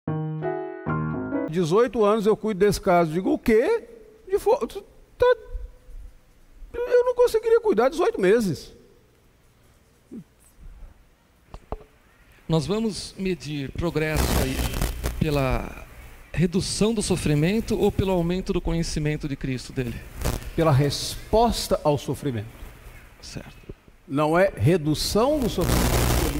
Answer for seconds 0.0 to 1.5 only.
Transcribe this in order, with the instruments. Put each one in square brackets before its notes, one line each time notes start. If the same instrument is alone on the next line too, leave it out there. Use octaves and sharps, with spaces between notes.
[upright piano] D#3
E4 F#4 G#4 E5
D#2 A#2 D#3 C6 F6
G#1 F#4
C#4 D#4 E4 B4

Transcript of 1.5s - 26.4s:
18 anos eu cuido desse caso. Digo, o quê? De tá... Eu não conseguiria cuidar 18 meses. Nós vamos medir progresso aí pela redução do sofrimento ou pelo aumento do conhecimento de Cristo dele? Pela resposta ao sofrimento. Certo. Não é redução do sofrimento.